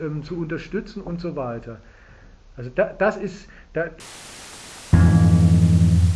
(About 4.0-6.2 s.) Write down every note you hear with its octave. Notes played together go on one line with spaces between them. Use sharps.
F2 G#2 E3